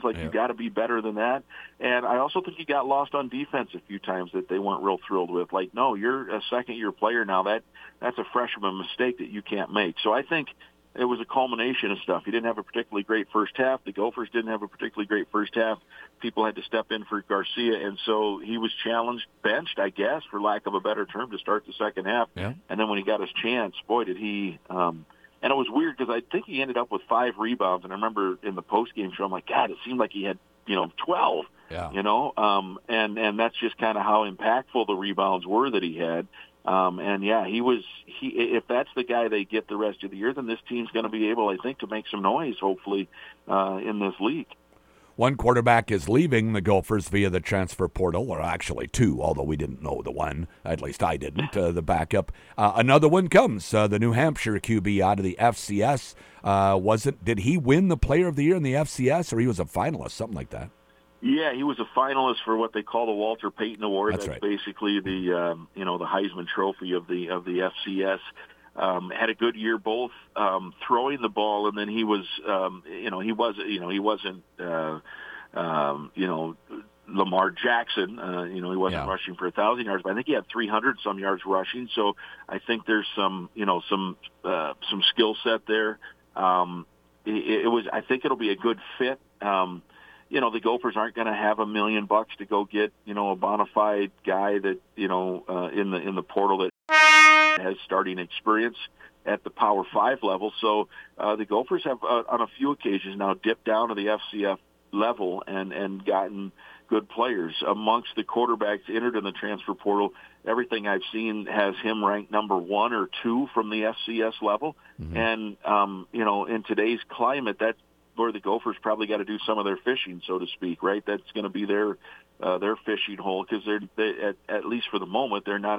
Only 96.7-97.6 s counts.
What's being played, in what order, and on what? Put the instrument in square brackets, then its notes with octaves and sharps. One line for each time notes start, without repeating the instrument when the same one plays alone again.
[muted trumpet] D#4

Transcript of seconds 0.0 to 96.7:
Like Yeah. you got to be better than that. And I also think he got lost on defense a few times that they weren't real thrilled with. Like, no, you're a second year player now. That that's a freshman mistake that you can't make. So I think it was a culmination of stuff. He didn't have a particularly great first half. The Gophers didn't have a particularly great first half. People had to step in for Garcia, and so he was challenged, benched, I guess, for lack of a better term, to start the second half. Yeah. And then when he got his chance, boy, did he. Um, and it was weird because I think he ended up with five rebounds. And I remember in the post game show, I'm like, God, it seemed like he had, you know, 12 Yeah. you know um and and that's just kind of how impactful the rebounds were that he had um and yeah he was he if that's the guy they get the rest of the year then this team's going to be able i think to make some noise hopefully uh in this league One quarterback is leaving the Gophers via the transfer portal, or actually two, although we didn't know the one. At least I didn't. Uh, the backup. Uh, another one comes. Uh, the New Hampshire QB out of the FCS. Uh, wasn't? Did he win the Player of the Year in the FCS, or he was a finalist, something like that? Yeah, he was a finalist for what they call the Walter Payton Award. That's That's, right. basically the um, you know the Heisman Trophy of the of the FCS. Um, had a good year both um, throwing the ball and then he was um, you know he was you know he wasn't uh, um, you know Lamar Jackson uh, you know he wasn't Yeah. rushing for a thousand yards but I think he had 300 some yards rushing so I think there's some you know some uh, some skill set there. Um, it, it was I think it'll be a good fit. Um, you know, the Gophers aren't going to have a million bucks to go get, you know, a bona fide guy that, you know, uh, in the, in the portal that